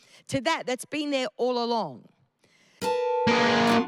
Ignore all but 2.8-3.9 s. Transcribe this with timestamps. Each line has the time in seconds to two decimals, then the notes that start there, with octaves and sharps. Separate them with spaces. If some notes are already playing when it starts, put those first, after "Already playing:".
2.82 A#4 B4 A5
3.27 A#3 G#4
3.67 D4 F4 F#4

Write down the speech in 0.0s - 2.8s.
to that that's been there all along.